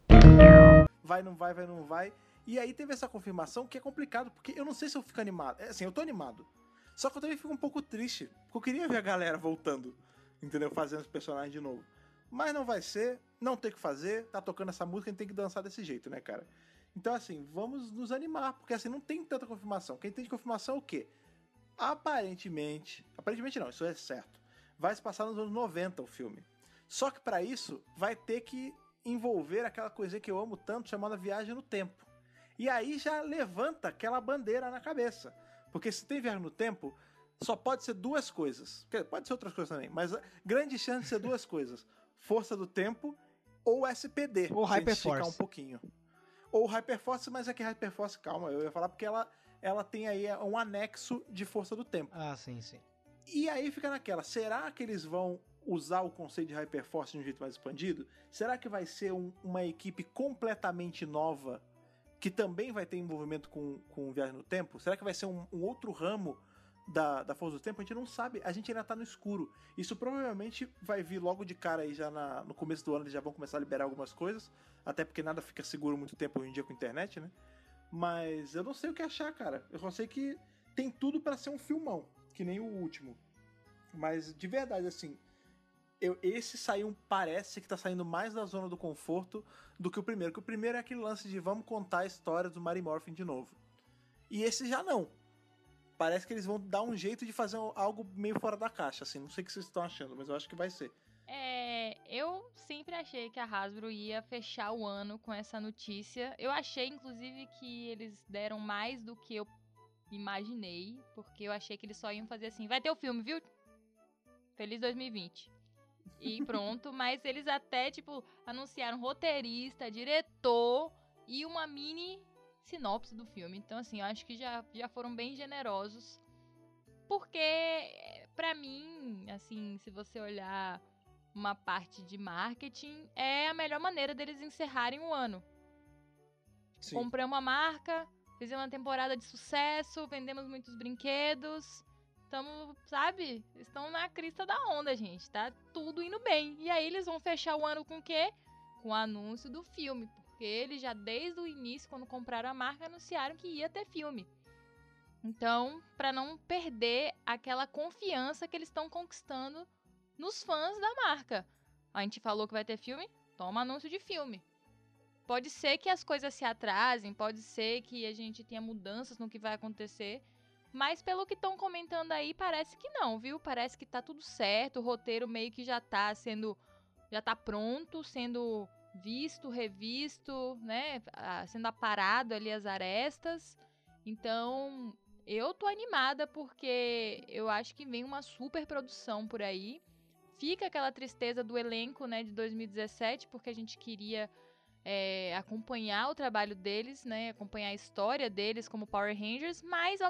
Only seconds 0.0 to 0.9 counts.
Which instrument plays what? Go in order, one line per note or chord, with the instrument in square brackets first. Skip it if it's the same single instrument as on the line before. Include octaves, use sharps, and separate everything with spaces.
[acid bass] D#1 [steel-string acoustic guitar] D#2 A2 F5
[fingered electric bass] D#2 A#2 [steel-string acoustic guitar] D#3
[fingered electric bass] E1 F3 C#4 [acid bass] A#1 [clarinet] D#5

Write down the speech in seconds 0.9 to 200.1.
vai, não vai, vai, não vai. E aí teve essa confirmação que é complicado, porque eu não sei se eu fico animado. É, Assim, eu tô animado. Só que eu também fico um pouco triste, porque eu queria ver a galera voltando, entendeu? Fazendo os personagens de novo. Mas não vai ser, não tem o que fazer, tá tocando essa música, a gente tem que dançar desse jeito, né, cara? Então, assim, vamos nos animar, porque assim, não tem tanta confirmação. Quem tem de confirmação é o quê? Aparentemente, aparentemente não, isso é certo. Vai se passar nos anos 90 o filme. Só que pra isso vai ter que envolver aquela coisa que eu amo tanto chamada viagem no tempo. E aí já levanta aquela bandeira na cabeça. Porque se tem viagem no tempo, só pode ser duas coisas. Pode ser outras coisas também, mas grande chance de ser duas coisas: força do tempo ou SPD. Ou Hyperforce. um pouquinho. Ou Hyperforce, mas é que Hyperforce, calma, eu ia falar porque ela, ela tem aí um anexo de força do tempo. Ah, sim, sim. E aí fica naquela, será que eles vão usar o conceito de Hyperforce de um jeito mais expandido? Será que vai ser um- uma equipe completamente nova que também vai ter envolvimento com, com viagem no tempo? Será que vai ser um, um outro ramo da, da Força do Tempo? A gente não sabe, a gente ainda tá no escuro. Isso provavelmente vai vir logo de cara aí, já na- no começo do ano eles já vão começar a liberar algumas coisas, até porque nada fica seguro muito tempo hoje em dia com a internet, né? Mas eu não sei o que achar, cara. Eu só sei que tem tudo pra ser um filmão, que nem o último. Mas de verdade, assim, eu, esse saiu, parece que tá saindo mais da zona do conforto do que o primeiro. Que o primeiro é aquele lance de vamos contar a história do Mary Morphin de novo. E esse já não. Parece que eles vão dar um jeito de fazer algo meio fora da caixa, assim. Não sei o que vocês estão achando, mas eu acho que vai ser. É, eu sempre achei que a Hasbro ia fechar o ano com essa notícia. Eu achei, inclusive, que eles deram mais do que eu imaginei, porque eu achei que eles só iam fazer assim: vai ter o filme, viu? Feliz 2020. E pronto, mas eles até, tipo, anunciaram roteirista, diretor e uma mini sinopse do filme. Então, assim, eu acho que já, já foram bem generosos. Porque, pra mim, assim, se você olhar uma parte de marketing, é a melhor maneira deles encerrarem o ano. Sim. Comprei uma marca, fizemos uma temporada de sucesso, vendemos muitos brinquedos. Estamos, sabe? Estão na crista da onda, gente. Tá tudo indo bem. E aí eles vão fechar o ano com o quê? Com o anúncio do filme. Porque eles já desde o início, quando compraram a marca, anunciaram que ia ter filme. Então, para não perder aquela confiança que eles estão conquistando nos fãs da marca. A gente falou que vai ter filme? Toma anúncio de filme. Pode ser que as coisas se atrasem, pode ser que a gente tenha mudanças no que vai acontecer, mas pelo que estão comentando aí, parece que não, viu? Parece que tá tudo certo, o roteiro meio que já tá sendo já tá pronto, sendo visto, revisto, né, sendo aparado ali as arestas. Então, eu tô animada porque eu acho que vem uma super produção por aí. Fica aquela tristeza do elenco, né, de 2017, porque a gente queria é, acompanhar o trabalho deles, né, acompanhar a história deles como Power Rangers, mas ao